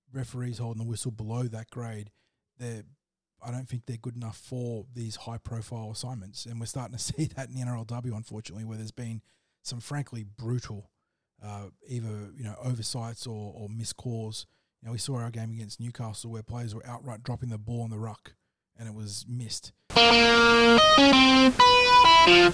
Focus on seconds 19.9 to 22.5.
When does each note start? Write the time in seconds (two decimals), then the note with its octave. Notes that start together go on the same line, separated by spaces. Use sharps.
19.96 A#3
20.11 A#3
20.78 D#5
20.98 C#4
21.13 C4
21.60 B4
22.05 E4
22.27 F3